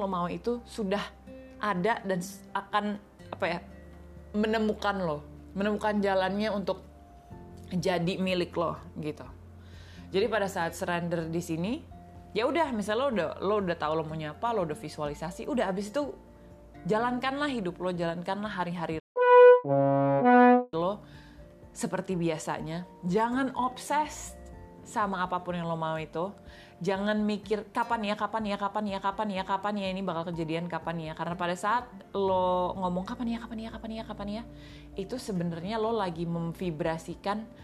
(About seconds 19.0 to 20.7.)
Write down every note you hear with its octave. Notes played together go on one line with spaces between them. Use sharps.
B4
C#3
B3